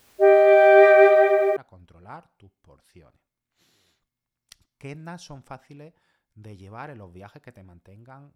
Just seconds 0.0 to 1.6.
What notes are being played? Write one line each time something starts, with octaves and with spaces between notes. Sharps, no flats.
G4 D#5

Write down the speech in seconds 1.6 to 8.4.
a controlar tus porciones. ¿Qué snacks son fáciles de llevar en los viajes que te mantengan